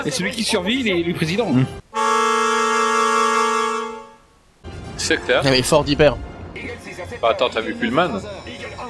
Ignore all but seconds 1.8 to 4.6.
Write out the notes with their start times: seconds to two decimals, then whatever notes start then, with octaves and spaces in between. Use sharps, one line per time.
1.95 A#3 A4 C#5